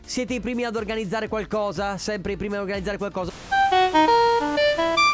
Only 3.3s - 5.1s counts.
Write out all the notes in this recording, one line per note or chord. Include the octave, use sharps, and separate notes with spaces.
G5
F#4
D#4
A#4
D4
D5
E4
D6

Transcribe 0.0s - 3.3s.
Siete i primi ad organizzare qualcosa? Sempre i primi ad organizzare qualcosa?